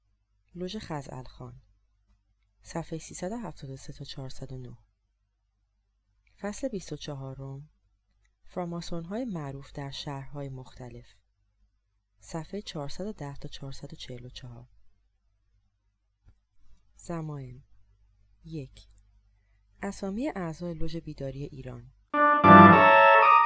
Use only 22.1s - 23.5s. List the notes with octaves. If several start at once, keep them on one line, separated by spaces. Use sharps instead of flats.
D4
G2 E3 F3 D4 A5 D6
A4 C#5 E5 A#5
A#5 D6 D#6